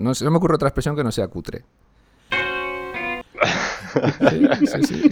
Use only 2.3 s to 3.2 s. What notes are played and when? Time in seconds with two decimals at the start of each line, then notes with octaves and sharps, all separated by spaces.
2.32 C#4 F#4 C5
2.94 B3 F4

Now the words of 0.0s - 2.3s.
No sé, no me ocurre otra expresión que no sea cutre.